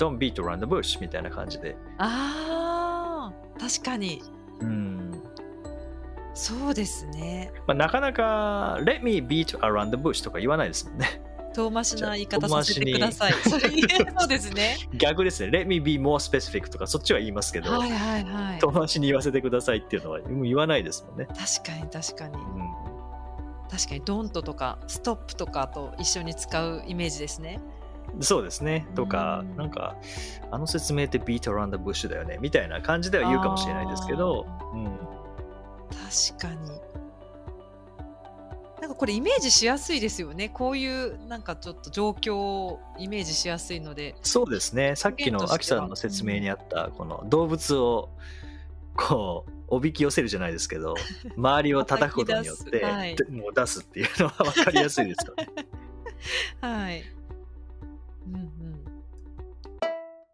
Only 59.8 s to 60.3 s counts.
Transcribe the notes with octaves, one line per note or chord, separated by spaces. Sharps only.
E4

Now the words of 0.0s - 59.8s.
Don't beat around the bush みたいな感じで。ああ確かにうん。そうですね。まあ、なかなか、let me beat around the bush とか言わないですもんね。遠回しな言い方させてください。それそうですね。逆ですね。let me be more specific とかそっちは言いますけど、はいはいはい。遠回しに言わせてくださいっていうのは言わないですもんね。確かに確かに。うん確かにドントとかストップとかと一緒に使うイメージですね。そうですね。とかう、んなんか、あの説明って beat around the bush だよね、みたいな感じでは言うかもしれないですけど、うん、確かに。なんかこれイメージしやすいですよね。こういうなんかちょっと状況をイメージしやすいので。そうですね。さっきのアキさんの説明にあった、この動物を、こう、おびき寄せるじゃないですけど、周りを叩くことによって、はいでもう出すっていうのは分かりやすいですよね。はい。うんうん。